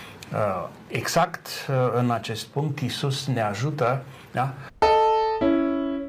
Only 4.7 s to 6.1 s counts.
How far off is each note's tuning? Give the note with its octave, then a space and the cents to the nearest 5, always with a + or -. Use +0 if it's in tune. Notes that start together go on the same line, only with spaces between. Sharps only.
A4 +0 D#5 -5
C#4 +0 E4 +0